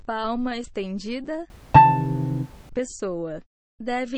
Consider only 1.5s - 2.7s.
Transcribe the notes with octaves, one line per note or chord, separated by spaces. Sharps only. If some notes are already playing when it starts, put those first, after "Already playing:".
C3 D#3 E3 A5